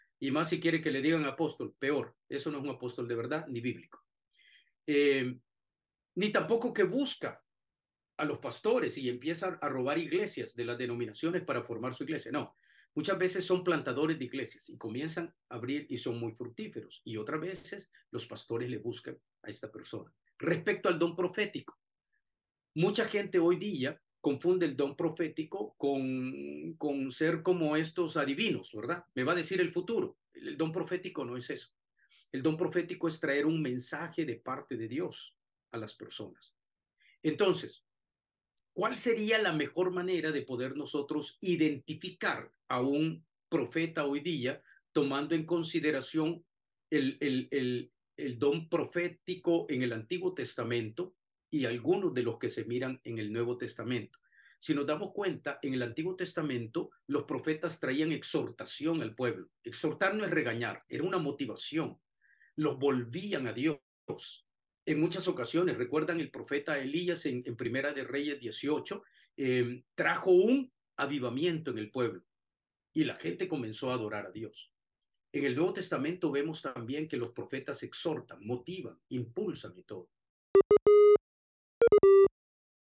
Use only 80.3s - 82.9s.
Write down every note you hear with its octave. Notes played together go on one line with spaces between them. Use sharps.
G4
G#4
G#4
A#4
G#4
G4